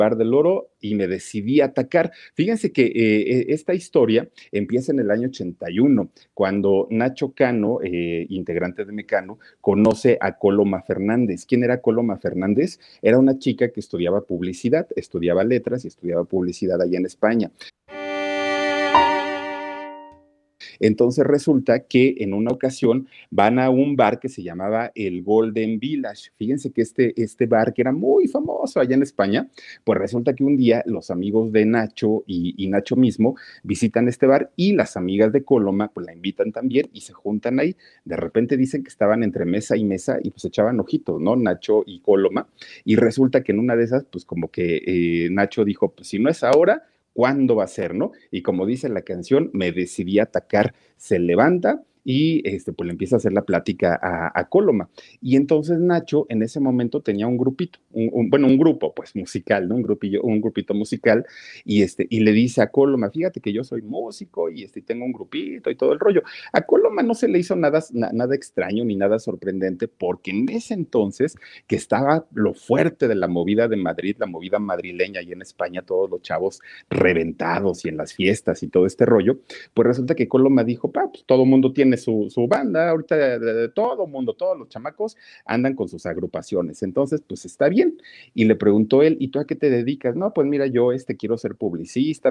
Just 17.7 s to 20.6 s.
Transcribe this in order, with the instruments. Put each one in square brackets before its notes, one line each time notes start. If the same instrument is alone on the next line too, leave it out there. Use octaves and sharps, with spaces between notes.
[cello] D4 G4
[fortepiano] A#5